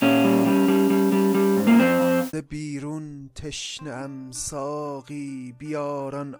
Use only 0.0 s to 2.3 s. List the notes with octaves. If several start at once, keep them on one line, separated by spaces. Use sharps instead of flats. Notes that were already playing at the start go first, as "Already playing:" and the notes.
A#2 C#4
G3
G3
G3
G3
G3
G3
G#2
A#3
F2 C4
F2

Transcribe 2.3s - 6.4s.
بیرون تشنه ساقی بیاران